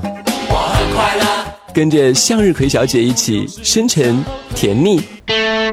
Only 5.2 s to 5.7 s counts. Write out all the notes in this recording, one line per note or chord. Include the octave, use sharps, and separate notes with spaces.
A3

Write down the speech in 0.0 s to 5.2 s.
我很快乐。跟着向日葵小姐一起深沉、甜蜜、